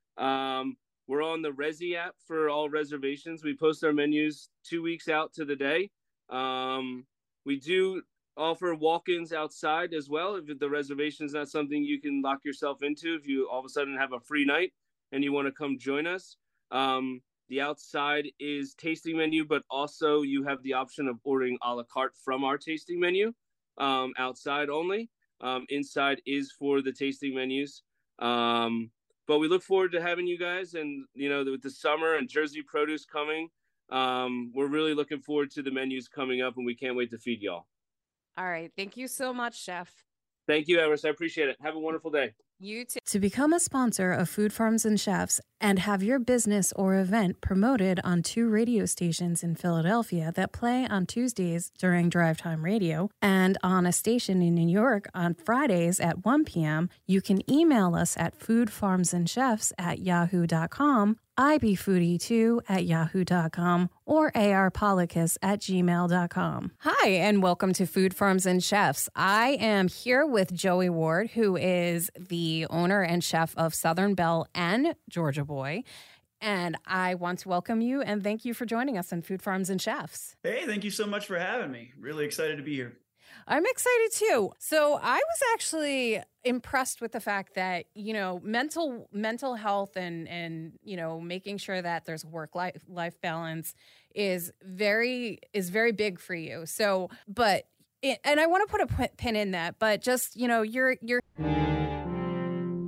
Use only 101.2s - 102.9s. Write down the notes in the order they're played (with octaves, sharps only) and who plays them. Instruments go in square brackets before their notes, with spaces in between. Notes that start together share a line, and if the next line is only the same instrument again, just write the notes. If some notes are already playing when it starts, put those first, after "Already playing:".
[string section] D2 D3 G3 D4 G#4 [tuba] D#3
[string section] C3 G3 C4 [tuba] F3